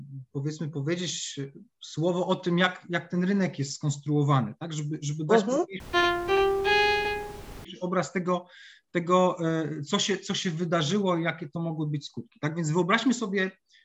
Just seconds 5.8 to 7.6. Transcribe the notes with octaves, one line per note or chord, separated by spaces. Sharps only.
F4
G4
G#4